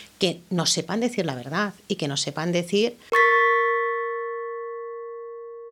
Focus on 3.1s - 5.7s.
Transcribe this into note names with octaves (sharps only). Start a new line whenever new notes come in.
A#4 C#6 A6 B6